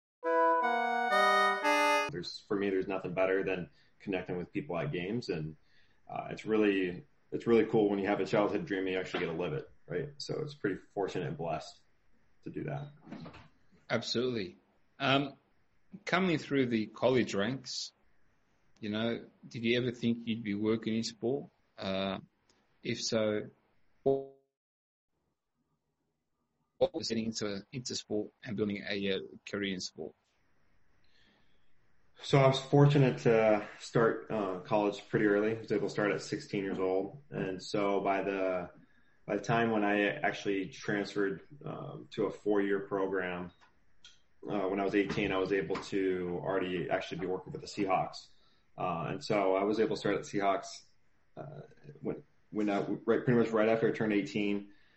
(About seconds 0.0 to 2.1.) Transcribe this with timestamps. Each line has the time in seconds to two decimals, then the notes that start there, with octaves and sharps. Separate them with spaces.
0.25 E4 B4
0.62 A#3 F#5
1.11 G3 D#5
1.64 D4 G#4 A5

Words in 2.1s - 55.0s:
There's for me, there's nothing better than connecting with people at games, and it's really it's really cool when you have a childhood dream and you actually get to live it, right? So it's pretty fortunate and blessed to do that. Absolutely. Um, coming through the college ranks, you know, did you ever think you'd be working in sport? Uh, if so, what was getting into into sport and building a uh, career in sport? So I was fortunate to start uh, college pretty early. I was able to start at 16 years old, and so by the by the time when I actually transferred um, to a four-year program, uh, when I was 18, I was able to already actually be working for the Seahawks, uh, and so I was able to start at Seahawks uh, when when I, right pretty much right after I turned 18,